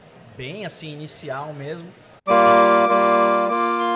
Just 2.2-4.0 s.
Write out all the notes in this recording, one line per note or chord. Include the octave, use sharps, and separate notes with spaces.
G3 A#3 F4 D6
G3 A#3 F4
A#3 F4 D6
C6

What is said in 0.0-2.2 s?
bem assim, inicial mesmo.